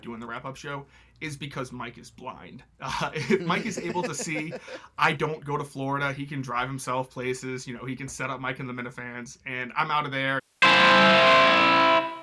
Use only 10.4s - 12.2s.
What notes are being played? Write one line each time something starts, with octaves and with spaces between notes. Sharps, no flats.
E4 C5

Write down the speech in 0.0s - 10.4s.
doing the wrap up show, is because Mike is blind. Uh, if Mike is able to see, I don't go to Florida. He can drive himself places. You know, he can set up Mike and the Minifans, and I'm out of there.